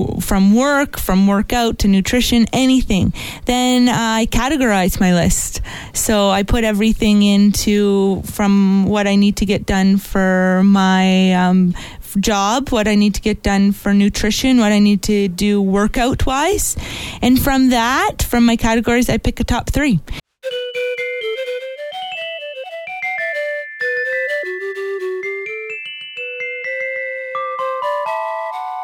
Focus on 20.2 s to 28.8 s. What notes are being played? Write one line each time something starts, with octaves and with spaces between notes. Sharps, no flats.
C5
B4 F#7
B4 D7
B4 C7
A4 G7
C5
B4
C5
D5
F#5 G7
F#7
E5 E7
F#7
D5
C5
F#5
E5
F#5 D7
F#5 C7
E5 A6
D5
B4 A6
A6
C5
B6
D5
F#4
G4
G4
F#4
G4 C7
A4 D7
E7
F#7
F#7
B4 E7
C7
C5 B6
C7
B6
D6
C5 C6
D5 B5
E5 A5
F#5